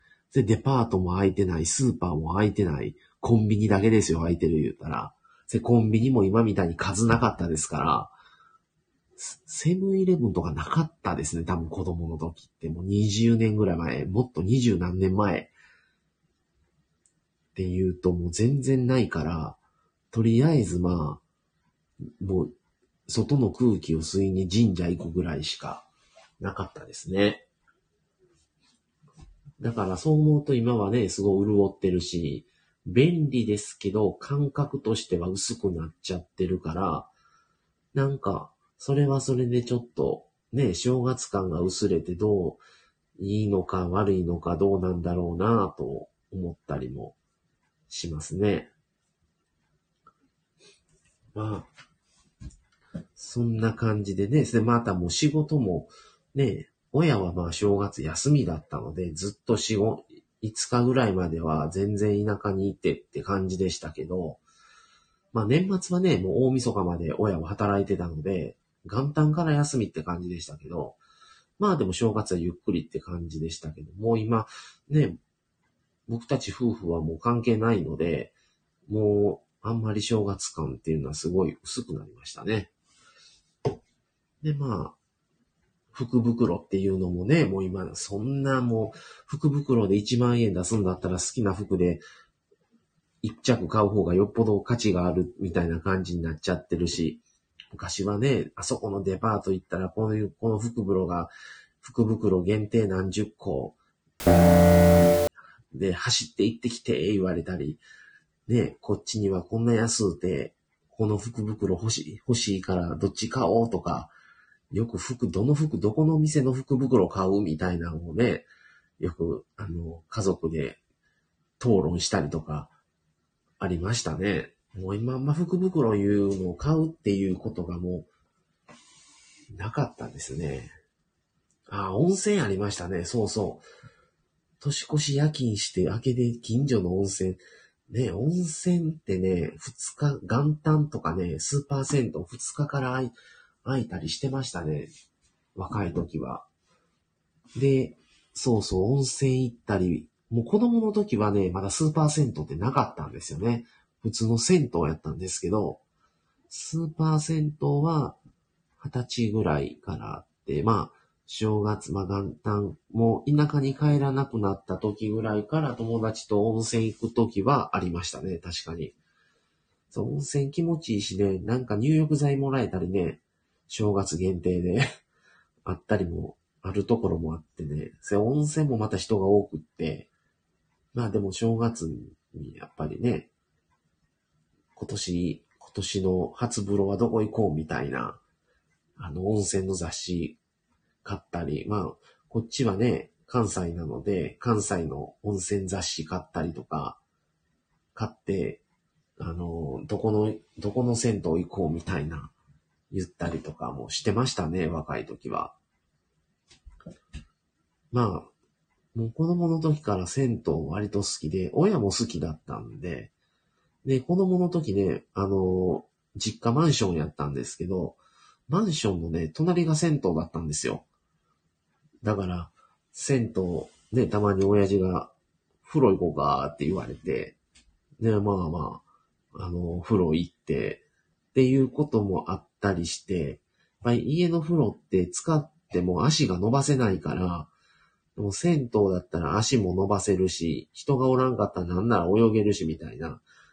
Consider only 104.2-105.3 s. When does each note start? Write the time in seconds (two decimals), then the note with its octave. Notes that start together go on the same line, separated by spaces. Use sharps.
104.27 F2 D3